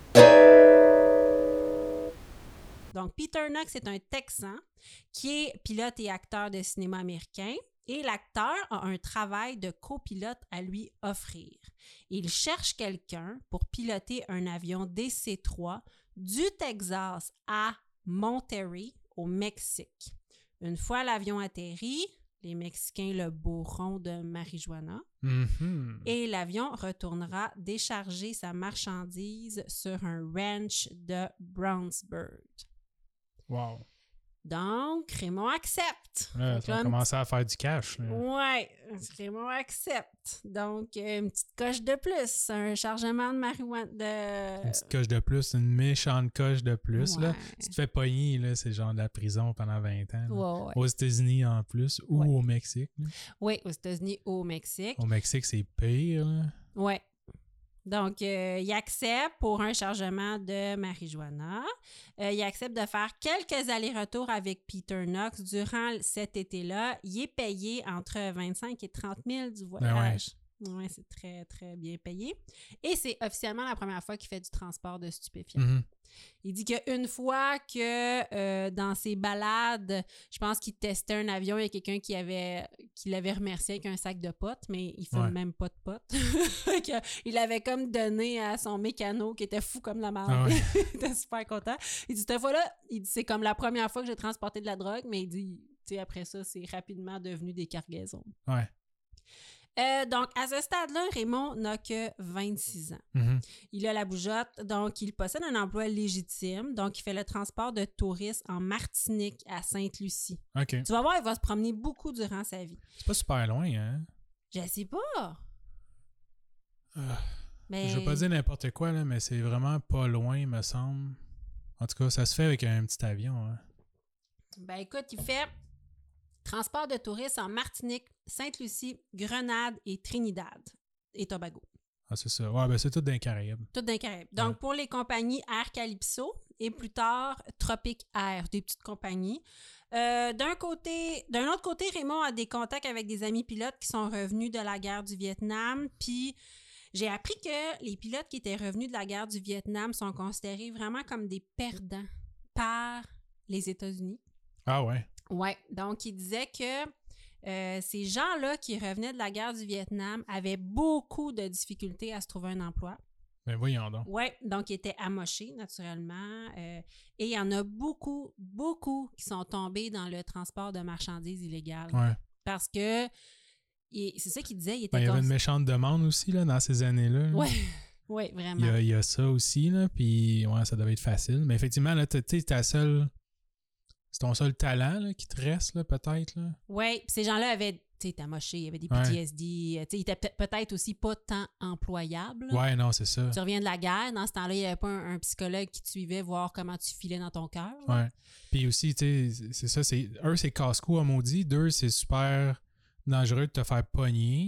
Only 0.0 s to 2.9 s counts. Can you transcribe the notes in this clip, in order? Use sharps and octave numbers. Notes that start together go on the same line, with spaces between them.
D#4 G#4 B4 C#5 D5 E5